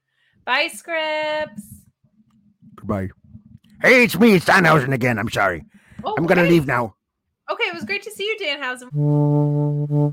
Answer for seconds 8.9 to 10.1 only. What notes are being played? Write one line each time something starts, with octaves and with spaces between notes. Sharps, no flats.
D3
D3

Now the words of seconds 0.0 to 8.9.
Bye, Scripps. Goodbye. Hey, it's me. It's Danhausen again. I'm sorry. Oh, I'm gonna hey. leave now. Okay, it was great to see you, Danhausen.